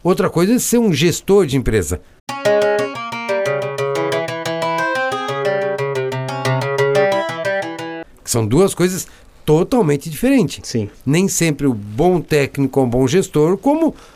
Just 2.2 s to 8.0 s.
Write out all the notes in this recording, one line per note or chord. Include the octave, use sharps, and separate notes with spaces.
C#4
G#3
C#4
C#4
A#3
A#3
G3
C#3
C#3
C#3
E3
E3
E3
E3
E4
C5
C4
G#4
C#3
G3
C#3
C#3
C3
C3
C#4
C3
C#3
C#3
G3
E4
E3
G3
E3
E3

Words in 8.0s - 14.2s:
que são duas coisas totalmente diferentes. Sim. Nem sempre o bom técnico é um bom gestor, como